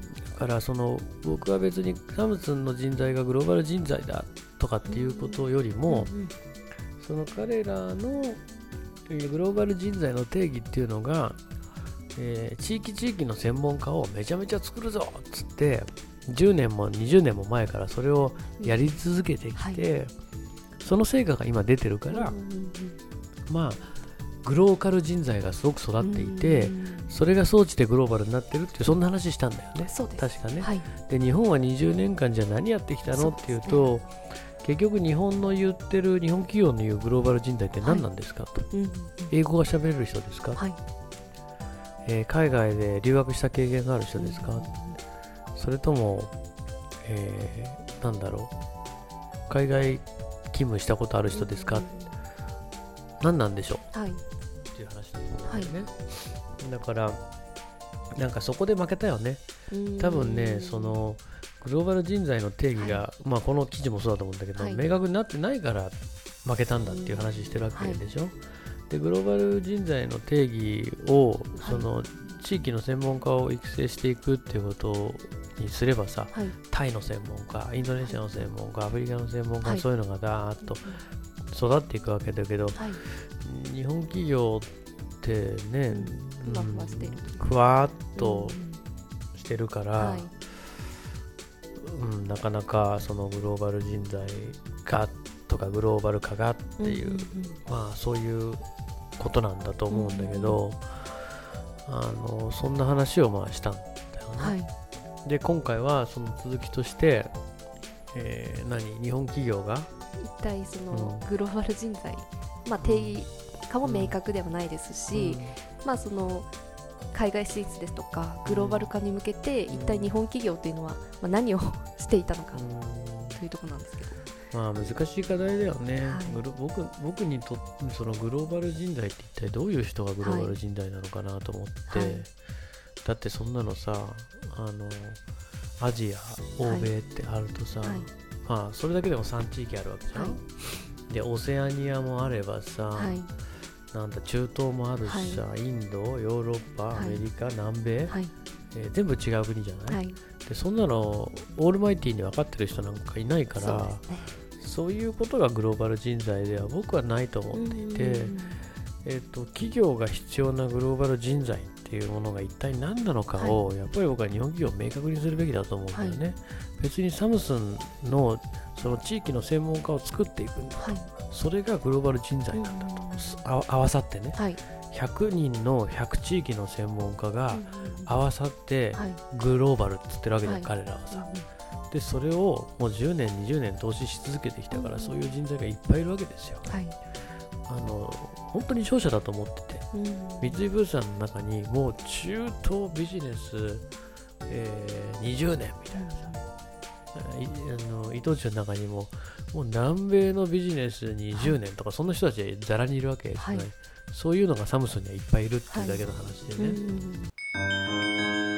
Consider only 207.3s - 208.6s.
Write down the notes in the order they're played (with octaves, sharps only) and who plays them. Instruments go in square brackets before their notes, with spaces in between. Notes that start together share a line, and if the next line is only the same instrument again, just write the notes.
[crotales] C#7
[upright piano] G2 [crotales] G6
[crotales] G7
[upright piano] G#2 [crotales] G6
[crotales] C#7
[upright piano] G#2 [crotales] G#6
[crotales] G7